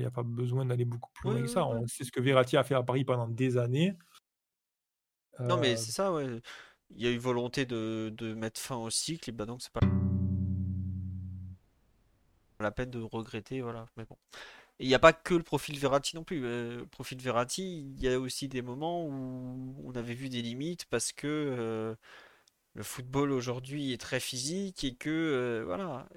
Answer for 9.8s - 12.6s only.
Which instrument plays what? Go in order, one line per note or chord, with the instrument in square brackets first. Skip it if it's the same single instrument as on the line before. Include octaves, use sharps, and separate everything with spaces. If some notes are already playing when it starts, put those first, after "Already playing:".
[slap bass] F#2 B2 G3